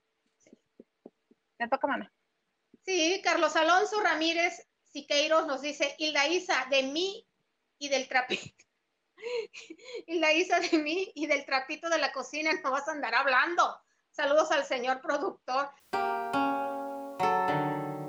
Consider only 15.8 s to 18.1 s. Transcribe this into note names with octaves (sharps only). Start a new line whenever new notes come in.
A#3 G4
C#4
F#3 A4
D3 D#3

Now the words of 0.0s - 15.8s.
Sí. Te toca, mana. Sí, Carlos Alonso Ramírez Siqueiros nos dice, Hilda Isa, de mí y del trapito la hizo de mí y del trapito de la cocina no vas a andar hablando. Saludos al señor productor.